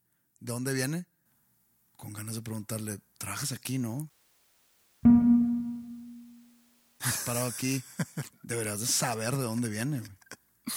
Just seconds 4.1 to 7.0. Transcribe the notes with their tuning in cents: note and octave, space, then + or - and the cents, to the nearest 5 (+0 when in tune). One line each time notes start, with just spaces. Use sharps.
A#3 +40